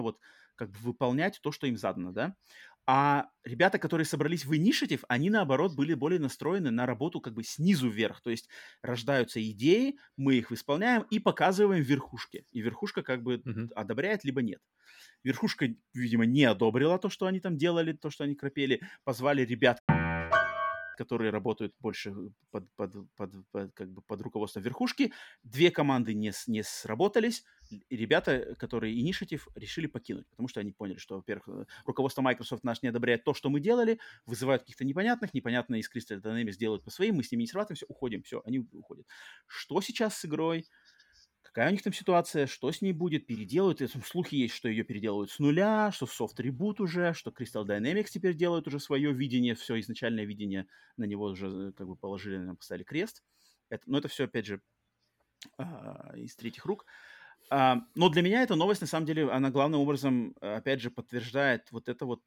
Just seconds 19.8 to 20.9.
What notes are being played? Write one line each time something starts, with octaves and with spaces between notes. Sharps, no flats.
E2
D#5 E5 C#6 D6 F#6 G6